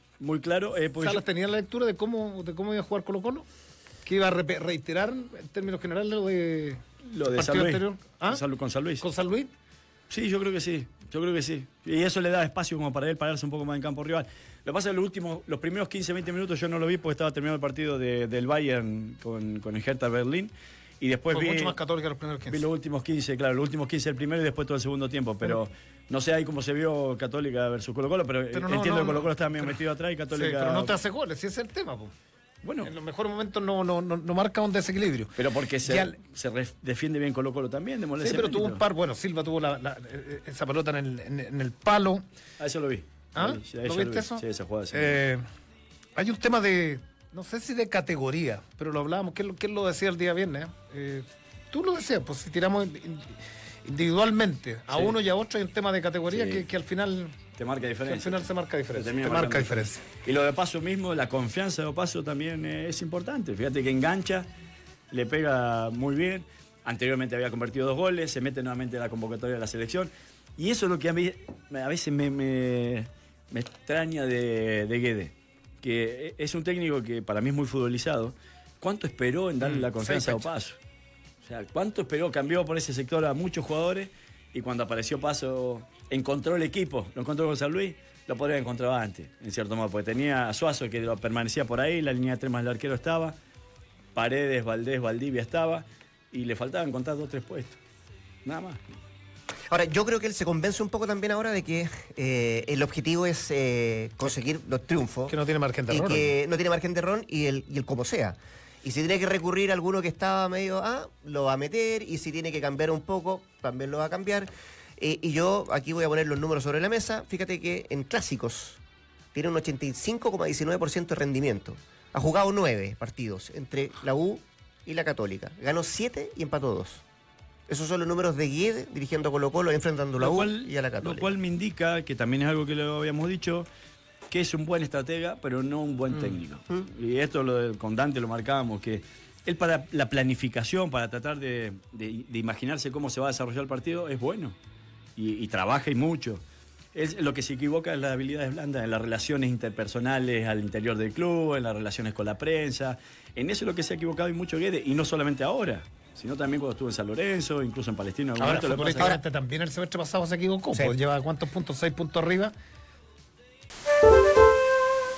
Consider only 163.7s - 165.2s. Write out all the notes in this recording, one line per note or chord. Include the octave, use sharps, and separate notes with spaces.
D5
A4
G4 C5
D5
A4 C5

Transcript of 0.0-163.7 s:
muy claro, eh, Salas yo- tenía la lectura de cómo, de cómo iba a jugar Colo Colo? ¿Que iba a repe- reiterar en términos generales lo de lo de San Luis? ¿Ah? Con San Luis. con San Luis? Sí, yo creo que sí, yo creo que sí. Y eso le da espacio como para él pararse un poco más en campo rival. Lo que pasa es que los, últimos, los primeros 15, 20 minutos yo no lo vi porque estaba terminando el partido de- del Bayern con, con el Hertha Berlín. Y después Fue vi, mucho más católica los primeros vi 15. los últimos 15, claro, los últimos 15 el primero y después todo el segundo tiempo. Pero no sé ahí cómo se vio Católica versus Colo Colo, pero, Pero no, entiendo no, que Colo Colo estaba medio Pero- metido atrás y Sí, Católica... pero no te hace goles, si ese es el tema. po. Bueno, En los mejores momentos no, no, no, no marca un desequilibrio. pero porque se, se defiende bien Colo Colo también, de Sí, pero tuvo un par. Bueno, Silva tuvo la- la- eh, esa pelota en el, en, en el palo. Ah, eso lo vi. ¿Ah? ¿Lo viste vi. eso? Sí, esa jugada. sí. Eh, hay un tema de, no sé si de categoría, pero lo hablábamos, ¿quién, lo- quién lo decía el día viernes? Eh, tú lo decías, pues si tiramos in- individualmente a Sí. uno y a otro hay un tema de categoría Sí. que, que al final Te marca que al diferencia. final se marca diferencia. Te marca diferencia. Y lo de Paso mismo, la confianza de Paso también eh, es importante. Fíjate que engancha, le pega muy bien. Anteriormente había convertido dos goles, se mete nuevamente en la convocatoria de la selección. Y eso es lo que a, mí, a veces me, me- me extraña de, de Guede. Que es un técnico que para mí es muy futbolizado. ¿Cuánto esperó en darle Mm, la confianza a seis fechas. Paso? O sea, ¿cuánto esperó? Cambió por ese sector a muchos jugadores y cuando apareció Paso, encontró el equipo, lo encontró con San Luis, lo podría haber encontrado antes, en cierto modo, porque tenía a Suazo que lo permanecía por ahí, la línea de tres más el arquero estaba, Paredes, Valdés, Valdivia estaba, y le faltaban contar dos o tres puestos. Nada más. Ahora, yo creo que él se convence un poco también ahora de que eh, el objetivo es eh, conseguir los triunfos. Que no tiene margen de y error. que no tiene margen de error y el, y el como sea. Y si tiene que recurrir a alguno que estaba medio, ah, lo va a meter. Y si tiene que cambiar un poco, también lo va a cambiar. Eh, y yo aquí voy a poner los números sobre la mesa. Fíjate que en clásicos tiene un 85,19% de rendimiento. Ha jugado nueve partidos entre la U y la Católica. Ganó siete y empató dos. Esos son los números de Guede dirigiendo a Colo Colo, enfrentando a la U cual, y a la Católica. lo cual me indica, que también es algo que lo habíamos dicho, que es un buen estratega, pero no un buen técnico. Y esto lo con Dante lo marcábamos, que él para la planificación, para tratar de, de- de imaginarse cómo se va a desarrollar el partido, es bueno. Y, y trabaja y mucho. Es, lo que se equivoca es las habilidades blandas, en las relaciones interpersonales al interior del club, en las relaciones con la prensa. En eso es lo que se ha equivocado y mucho Guede, y no solamente ahora. Sino también cuando estuvo en San Lorenzo, incluso en Palestina. en algún Ahora, momento le pasa- futbolísticamente también el semestre pasado se equivocó. Sí. Pues lleva cuántos puntos, seis puntos arriba.